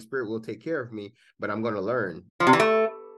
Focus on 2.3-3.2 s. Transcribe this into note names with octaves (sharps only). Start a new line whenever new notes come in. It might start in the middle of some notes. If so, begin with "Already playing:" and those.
F3
C3
E3
A3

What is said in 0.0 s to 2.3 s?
spirit will take care of me but i'm gonna learn